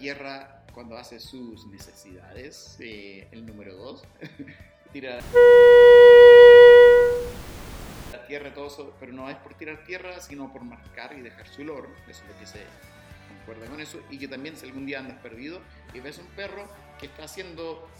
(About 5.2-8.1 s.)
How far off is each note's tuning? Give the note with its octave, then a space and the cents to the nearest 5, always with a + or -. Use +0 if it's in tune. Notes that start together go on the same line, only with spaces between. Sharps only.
B4 -35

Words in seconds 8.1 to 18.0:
la tierra todo eso, pero no es por tirar tierra, sino por marcar y dejar su olor. Eso es lo que se concuerda con eso. Y que también si algún día andas perdido y ves un perro que está haciendo